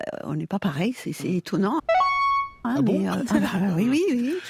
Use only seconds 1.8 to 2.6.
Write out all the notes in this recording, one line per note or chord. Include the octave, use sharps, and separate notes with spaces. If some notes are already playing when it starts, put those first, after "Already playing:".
E5
F#5
C#6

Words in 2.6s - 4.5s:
Hein, ah bon euh, ah bah, oui, oui, oui.